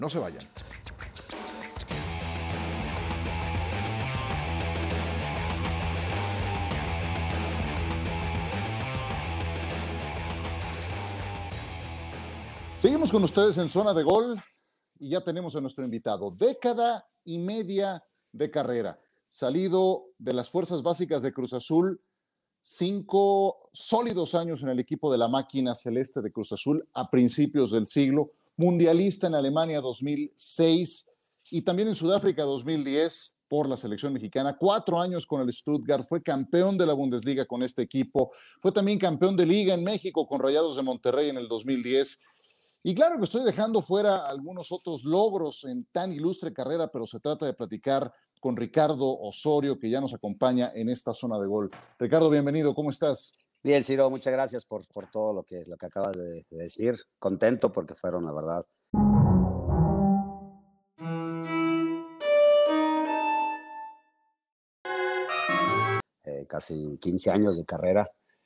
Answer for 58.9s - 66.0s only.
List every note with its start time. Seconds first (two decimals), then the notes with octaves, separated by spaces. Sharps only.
58.94 F#1 G#3
59.12 F#2 A#2 C#3 E3
59.24 B1 F#2 C3 F#3
59.40 F1
59.68 D2 D#3 E3
59.87 G3
60.99 E3
61.44 E4
62.20 D5
62.68 D#4
63.06 A5
64.85 F#4 C5 G#5
65.29 D#5 F5 D6 E6
65.49 F3 C#4 E4 C#6
65.68 A2 G4
65.83 E4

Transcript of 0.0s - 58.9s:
No se vayan. Seguimos con ustedes en zona de gol y ya tenemos a nuestro invitado. Década y media de carrera, salido de las fuerzas básicas de Cruz Azul, cinco sólidos años en el equipo de la máquina celeste de Cruz Azul a principios del siglo, mundialista en Alemania 2006 y también en Sudáfrica 2010 por la selección mexicana, cuatro años con el Stuttgart, fue campeón de la Bundesliga con este equipo, fue también campeón de liga en México con Rayados de Monterrey en el 2010 y claro que estoy dejando fuera algunos otros logros en tan ilustre carrera, pero se trata de platicar con Ricardo Osorio, que ya nos acompaña en esta zona de gol. Ricardo, bienvenido, ¿cómo estás? Bien, Ciro, muchas gracias por, por todo lo que, lo que acabas de, decir. Contento porque fueron, la verdad,